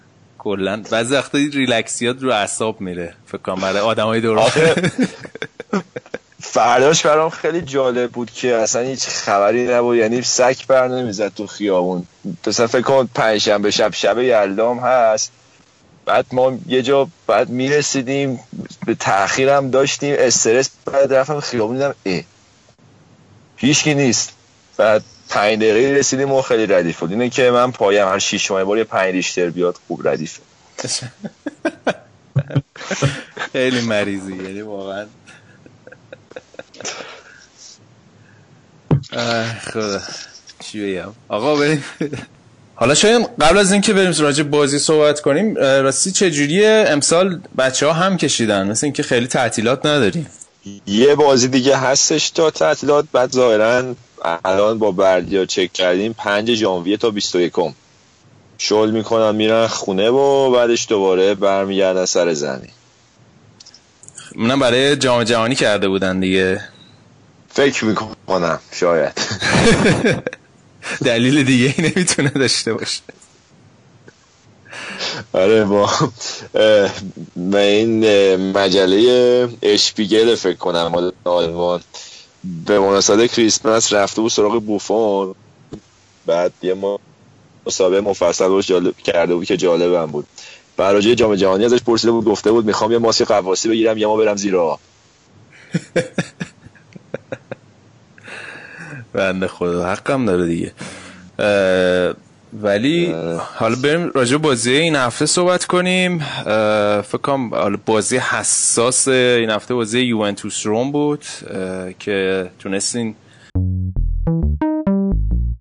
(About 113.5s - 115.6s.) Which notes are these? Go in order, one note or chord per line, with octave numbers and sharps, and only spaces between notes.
F#2
E1
E3
D2
D#4
G3
G#1
A#1